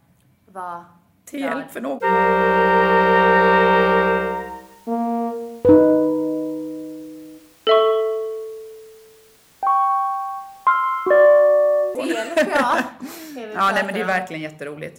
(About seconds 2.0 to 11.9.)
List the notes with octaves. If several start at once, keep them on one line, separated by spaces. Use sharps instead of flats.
C2 F#3 G4 A#4 C5 A#5
A#3
D#4 B4
A4 E5 C#6
G5 C#6
C6 E6 F6
F#4 D5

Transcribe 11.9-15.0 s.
Till hjälp, ja. Ja, nej, men det är verkligen jätteroligt.